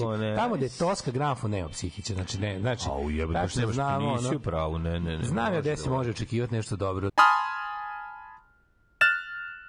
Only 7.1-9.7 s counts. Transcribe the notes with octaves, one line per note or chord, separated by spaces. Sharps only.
G#5 A5 B5 C6 D#6 F6
F6 F#6 A6 E7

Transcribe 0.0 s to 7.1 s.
ne? Tamo gde je Toska gramofon nema psihiće, znači ne, znači. A ujebe, baš tačno nemaš znamo, nisi u pravu, ne, ne, ne. Znam ja gde se da- može očekivati nešto dobro.